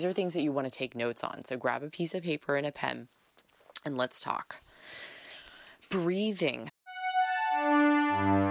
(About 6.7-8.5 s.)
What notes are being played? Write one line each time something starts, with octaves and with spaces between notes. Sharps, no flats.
F#5
A5
D4
G2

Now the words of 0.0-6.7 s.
are things that you want to take notes on. So, grab a piece of paper and a pen and let's talk. Breathing.